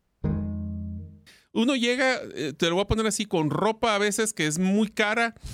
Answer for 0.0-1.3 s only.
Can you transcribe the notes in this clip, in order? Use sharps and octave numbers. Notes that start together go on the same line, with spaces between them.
F2 D#3 G#3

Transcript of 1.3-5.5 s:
uno llega, eh, te lo voy a poner así, con ropa a veces que es muy cara,